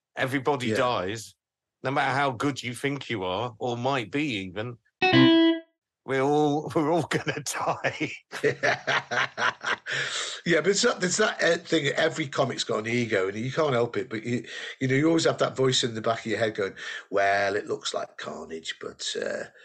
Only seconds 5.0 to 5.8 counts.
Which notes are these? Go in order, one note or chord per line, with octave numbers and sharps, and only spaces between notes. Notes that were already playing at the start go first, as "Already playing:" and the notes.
F#4
C3 E4